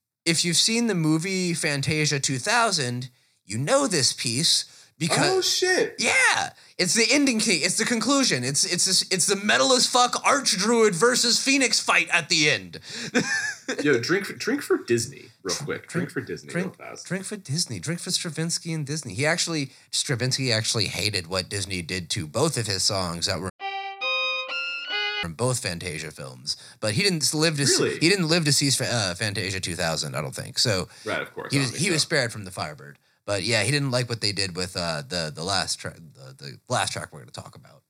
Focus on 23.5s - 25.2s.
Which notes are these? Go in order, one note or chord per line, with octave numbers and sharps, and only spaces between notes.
G4 G5
C5 D#6
F6 E7
G#4 F#6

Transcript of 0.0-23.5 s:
If you've seen the movie Fantasia 2000, you know this piece because Oh shit. yeah, It's the ending key. It's the conclusion. It's it's this, it's the metal as fuck arch druid versus phoenix fight at the end. Yo, drink drink for Disney, real quick. Drink, for Disney, Drink, real fast. drink for Disney. Drink for Stravinsky and Disney. He actually Stravinsky actually hated what Disney did to both of his songs that were